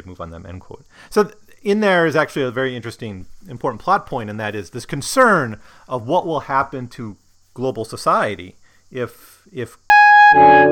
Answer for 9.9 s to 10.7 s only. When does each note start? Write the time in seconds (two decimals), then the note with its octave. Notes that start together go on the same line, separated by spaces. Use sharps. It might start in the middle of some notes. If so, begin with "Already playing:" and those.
Already playing: G#5
10.33 F#2 D3 F#3 G#5